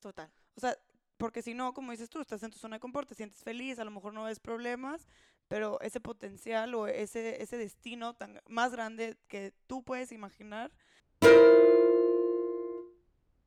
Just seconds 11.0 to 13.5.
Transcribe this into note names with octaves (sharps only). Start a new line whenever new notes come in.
E4 F4 A#4 C5